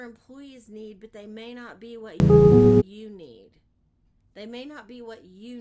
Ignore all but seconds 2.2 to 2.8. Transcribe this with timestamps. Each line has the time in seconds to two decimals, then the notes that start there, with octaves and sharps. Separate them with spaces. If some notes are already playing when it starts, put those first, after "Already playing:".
Already playing: E2 C#3 E3 G3
2.30 G#4
2.51 A2 F#3 B3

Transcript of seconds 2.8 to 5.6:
you need. They may not be what you